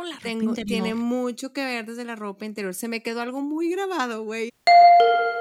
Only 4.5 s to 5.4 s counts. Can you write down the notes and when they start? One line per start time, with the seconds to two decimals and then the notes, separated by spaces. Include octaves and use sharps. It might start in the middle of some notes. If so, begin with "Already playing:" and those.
4.67 F5
5.00 A#4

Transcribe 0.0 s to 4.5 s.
La Tengo, Tiene mucho que ver desde la ropa interior. Se me quedó algo muy grabado, güey.